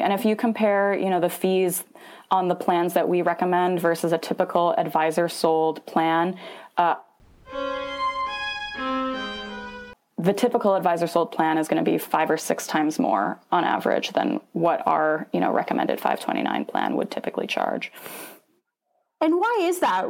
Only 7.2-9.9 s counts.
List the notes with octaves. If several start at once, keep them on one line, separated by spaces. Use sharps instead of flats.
C#4 C5
C6
G#5
C4
G#3 G5
B4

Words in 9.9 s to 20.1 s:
the typical advisor sold plan is going to be five or six times more on average than what our you know recommended 529 plan would typically charge and why is that?